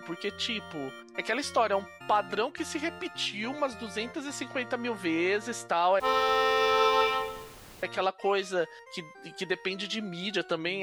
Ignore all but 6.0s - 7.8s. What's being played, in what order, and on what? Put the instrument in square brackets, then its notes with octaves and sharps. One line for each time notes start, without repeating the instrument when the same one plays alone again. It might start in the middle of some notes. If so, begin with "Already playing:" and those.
[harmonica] C4 A4